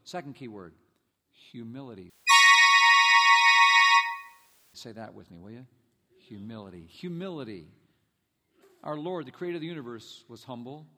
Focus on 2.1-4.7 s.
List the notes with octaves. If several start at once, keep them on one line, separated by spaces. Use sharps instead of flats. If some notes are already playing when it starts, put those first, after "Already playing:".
A#5 C#6 A#6 B6 D#7